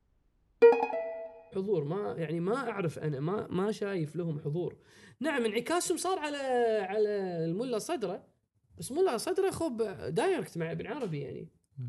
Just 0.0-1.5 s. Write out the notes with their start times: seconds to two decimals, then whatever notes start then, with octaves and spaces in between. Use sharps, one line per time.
0.62 A#4
0.72 G#5
0.83 G#5
0.93 E5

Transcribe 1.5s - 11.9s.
حضور. ما يعني ما أعرف أنا. ما ما شايف لهم حضور. نعم انعكاسهم صار على على الملا صدرة. بس ملا صدرة خب دايركت مع ابن عربي يعني.